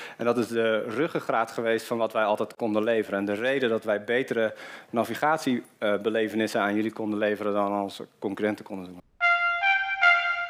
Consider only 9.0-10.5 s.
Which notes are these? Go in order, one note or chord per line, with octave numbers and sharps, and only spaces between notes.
F5
G5
F5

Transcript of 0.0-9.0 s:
En dat is de ruggengraat geweest van wat wij altijd konden leveren. En de reden dat wij betere navigatiebelevenissen aan jullie konden leveren dan onze concurrenten konden doen.